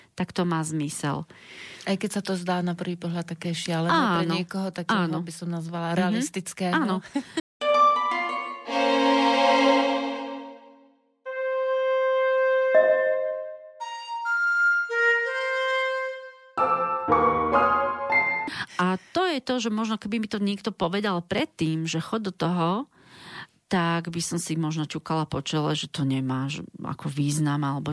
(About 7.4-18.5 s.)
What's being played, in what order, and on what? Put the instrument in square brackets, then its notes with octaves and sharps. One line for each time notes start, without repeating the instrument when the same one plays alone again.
[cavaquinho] D5
D6
B5
F4
C#5
[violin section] A#3 C#4 C5
[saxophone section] C5
[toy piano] D#5
[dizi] A#5
F6
A#4
C5
[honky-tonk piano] C5 A5 D6 E6
D#2 A#4 B4 C#6
C#5 G#5 C6 D#6 F6
A5 C7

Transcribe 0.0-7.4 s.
tak to má zmysel. Aj keď sa to zdá na prvý pohľad také šialené áno, pre niekoho, takého áno. by som nazvala realistické. Mm-hmm. Áno.